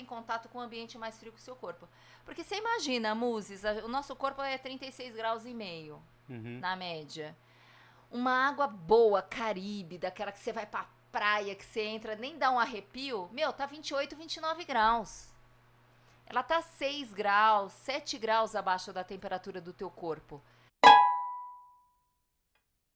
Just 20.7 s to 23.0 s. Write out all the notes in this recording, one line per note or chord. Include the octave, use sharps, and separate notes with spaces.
G#5 B5